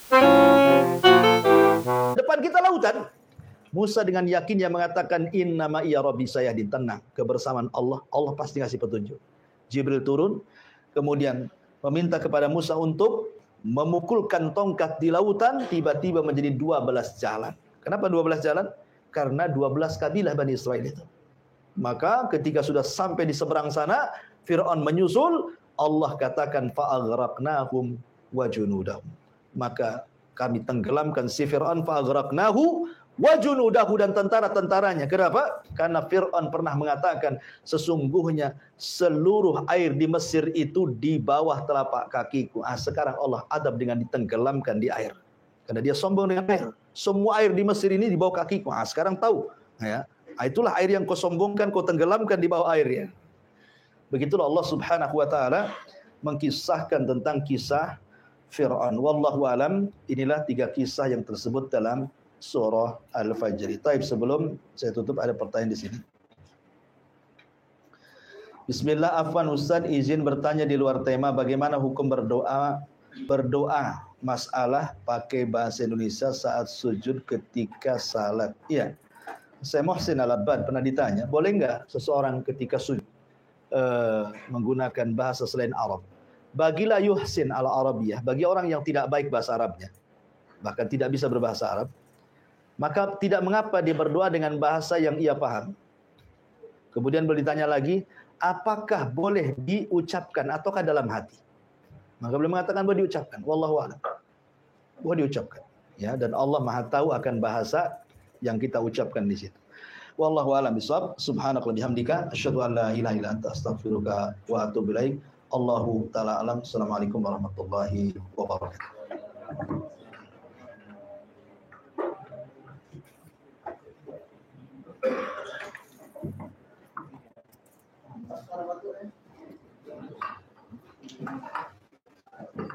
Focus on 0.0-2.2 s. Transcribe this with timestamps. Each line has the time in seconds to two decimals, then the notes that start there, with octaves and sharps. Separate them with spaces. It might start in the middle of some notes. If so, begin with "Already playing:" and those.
0.12 C4
0.21 A2 F3 C#4
0.62 C3 F3
1.02 A#2 F3 F#4
1.24 A4
1.43 A2 E3 G4
1.85 B2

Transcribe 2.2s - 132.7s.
Depan kita lautan. Musa dengan yakinnya mengatakan inna ma iya rabbi saya tenang kebersamaan Allah Allah pasti ngasih petunjuk Jibril turun kemudian meminta kepada Musa untuk memukulkan tongkat di lautan tiba-tiba menjadi 12 jalan kenapa 12 jalan karena 12 kabilah Bani Israel itu maka ketika sudah sampai di seberang sana Fir'aun menyusul Allah katakan fa'aghraqnahum wa junudahum maka kami tenggelamkan si Fir'aun fa'aghraqnahu wajunudahu dan tentara-tentaranya. Kenapa? Karena Fir'aun pernah mengatakan sesungguhnya seluruh air di Mesir itu di bawah telapak kakiku. Ah, sekarang Allah adab dengan ditenggelamkan di air. Karena dia sombong dengan air. Semua air di Mesir ini di bawah kakiku. Ah, sekarang tahu. Ya. Ah, itulah air yang kau sombongkan, kau tenggelamkan di bawah air ya. Begitulah Allah Subhanahu wa taala mengkisahkan tentang kisah Fir'aun. Wallahu alam, inilah tiga kisah yang tersebut dalam surah Al-Fajr. Taib sebelum saya tutup ada pertanyaan di sini. Bismillah Afwan Ustaz izin bertanya di luar tema bagaimana hukum berdoa berdoa masalah pakai bahasa Indonesia saat sujud ketika salat. Iya. Saya Muhsin Al-Abbad pernah ditanya, boleh enggak seseorang ketika sujud uh, menggunakan bahasa selain Arab? Bagilah yuhsin al-Arabiyah, bagi orang yang tidak baik bahasa Arabnya, bahkan tidak bisa berbahasa Arab, maka tidak mengapa dia berdoa dengan bahasa yang ia paham. Kemudian boleh ditanya lagi, apakah boleh diucapkan ataukah dalam hati? Maka beliau mengatakan bahwa diucapkan. Wallahu a'lam. Bahwa diucapkan. Ya, dan Allah Maha tahu akan bahasa yang kita ucapkan di situ. Wallahu a'lam bishawab. Subhanaka wa bihamdika asyhadu an la ilaha illa anta astaghfiruka wa atubu ilaik. Allahu taala alam. Assalamualaikum warahmatullahi wabarakatuh. Thank you.